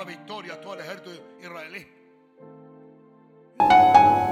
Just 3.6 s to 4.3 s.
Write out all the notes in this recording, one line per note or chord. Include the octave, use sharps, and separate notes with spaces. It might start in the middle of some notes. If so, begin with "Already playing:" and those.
Already playing: G#5 A5
F#5
G#5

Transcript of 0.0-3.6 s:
victoria a todo el ejército israelí. Y